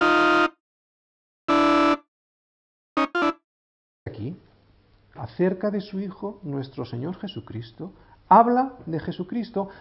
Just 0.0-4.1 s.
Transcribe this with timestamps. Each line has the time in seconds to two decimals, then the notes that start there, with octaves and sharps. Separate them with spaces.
0.01 D#4 F4
1.49 D4 E4
2.97 C#4 D#4
3.15 F4
3.22 D4 E4